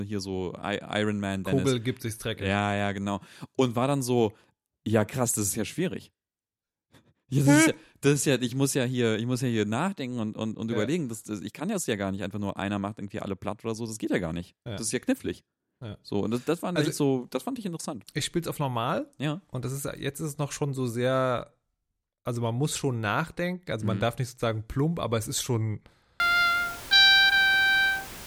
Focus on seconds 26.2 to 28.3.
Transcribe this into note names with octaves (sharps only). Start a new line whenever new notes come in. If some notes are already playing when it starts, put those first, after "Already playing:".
Already playing: F5
G5
G5